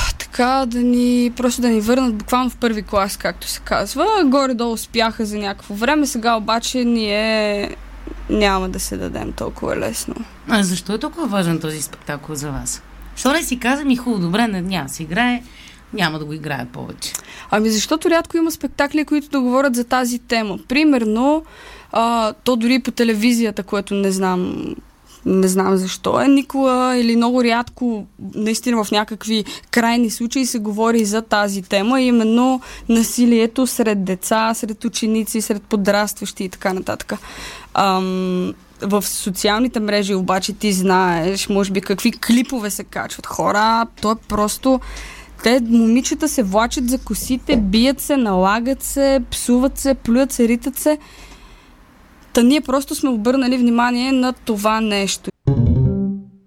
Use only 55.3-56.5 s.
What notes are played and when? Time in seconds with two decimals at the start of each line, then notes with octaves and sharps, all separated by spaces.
55.47 C#3
55.57 A#2
55.66 E2
55.76 C3
55.85 G3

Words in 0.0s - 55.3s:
така да ни просто да ни върнат буквално в първи клас, както се казва. Горе-долу успяха за някакво време, сега обаче ние няма да се дадем толкова лесно. А защо е толкова важен този спектакъл за вас? Що не си каза ми хубаво, добре, не, няма си играе, няма да го играе повече. Ами защото рядко има спектакли, които да говорят за тази тема. Примерно, а, то дори по телевизията, което не знам не знам защо е. Никола или много рядко, наистина в някакви крайни случаи се говори за тази тема, именно насилието сред деца, сред ученици, сред подрастващи и така нататък. Ам, в социалните мрежи обаче ти знаеш, може би какви клипове се качват хора, то е просто те момичета се влачат за косите, бият се, налагат се, псуват се, плюят се, ритат се Та ние просто сме обърнали внимание на това нещо.